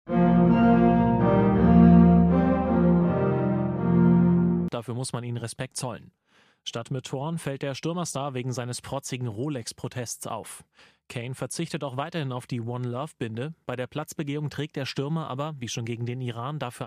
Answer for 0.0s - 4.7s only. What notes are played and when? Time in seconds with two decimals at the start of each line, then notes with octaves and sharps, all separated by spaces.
0.10 C2 C3 F3 A#3
0.47 F3 A#3
0.83 C2 A#2
1.20 D#3 G3
1.56 D#2 F3 A#3
2.29 D#2 G3 C4
2.66 F3 A#3
3.02 F2 C3 D#3 G3
3.75 F2 C3 F3 A#3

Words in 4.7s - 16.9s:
dafür muss man ihnen Respekt zollen. Statt mit Toren fällt der Stürmerstar wegen seines protzigen Rolex-Protests auf. Kane verzichtet auch weiterhin auf die One Love-Binde. Bei der Platzbegehung trägt der Stürmer aber, wie schon gegen den Iran, dafür